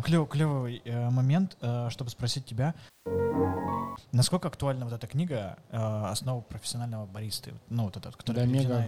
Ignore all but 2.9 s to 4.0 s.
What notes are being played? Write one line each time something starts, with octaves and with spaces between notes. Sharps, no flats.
F#1 A#4
A#4
F#2 D#3 A#4
G#5
F#1 A#5
C#6
B5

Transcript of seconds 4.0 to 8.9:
насколько актуальна вот эта книга э, «Основа профессионального баристы», ну вот этот, который Да, мега-